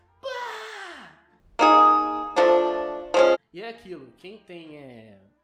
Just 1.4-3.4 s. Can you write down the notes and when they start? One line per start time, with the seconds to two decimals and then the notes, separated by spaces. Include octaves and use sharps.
1.59 A#3 D#4 G#4
2.36 F3 A3 D4
3.14 F3 G#3 C#4